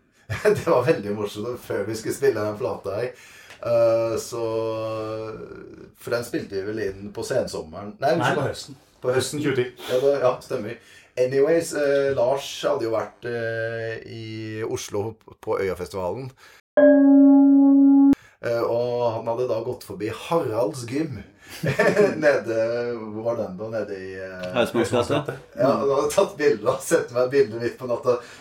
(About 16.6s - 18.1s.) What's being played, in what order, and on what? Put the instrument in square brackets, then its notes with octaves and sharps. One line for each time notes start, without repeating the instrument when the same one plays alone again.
[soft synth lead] C#4 [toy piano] D5